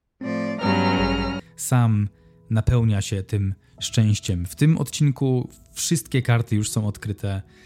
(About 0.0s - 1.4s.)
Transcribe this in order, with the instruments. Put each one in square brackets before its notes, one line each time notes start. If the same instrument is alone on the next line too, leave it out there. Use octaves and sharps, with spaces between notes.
[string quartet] A2 F3 D5 [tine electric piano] C4
[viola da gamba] G2 F#3 [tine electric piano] G3 B3 B4 [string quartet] C#4 A#5 F6
[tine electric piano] A1 G#4